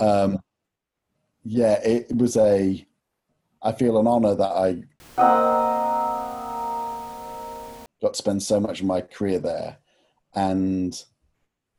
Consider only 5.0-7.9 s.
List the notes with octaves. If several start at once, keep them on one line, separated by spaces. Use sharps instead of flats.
A#3 C4 D#5 F#5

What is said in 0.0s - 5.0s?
Um, yeah, it, it was a. I feel an honor that I